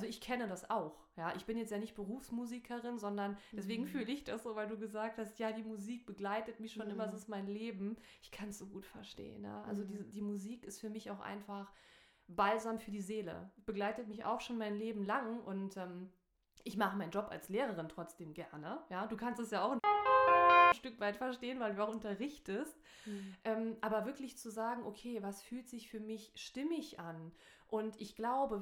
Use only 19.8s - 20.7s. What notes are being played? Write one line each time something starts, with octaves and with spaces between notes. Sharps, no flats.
G#4
C5
F4
F4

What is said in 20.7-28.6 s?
Stück weit verstehen, weil du auch unterrichtest. Mhm. Ähm, aber wirklich zu sagen, okay, was fühlt sich für mich stimmig an? Und ich glaube